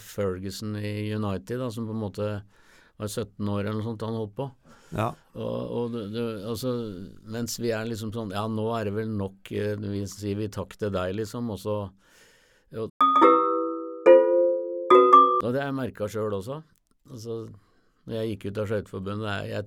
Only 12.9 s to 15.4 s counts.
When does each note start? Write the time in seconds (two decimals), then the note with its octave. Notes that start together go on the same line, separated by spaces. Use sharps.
13.01 D#6
13.16 D#6
13.22 E4 G4 B4 E6
14.06 F4 A4 C5
14.90 F#4 B4 D#6
15.13 D6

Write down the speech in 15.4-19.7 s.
det har jeg merka sjøl også. Altså, når jeg gikk ut av Skøyteforbundet, jeg, jeg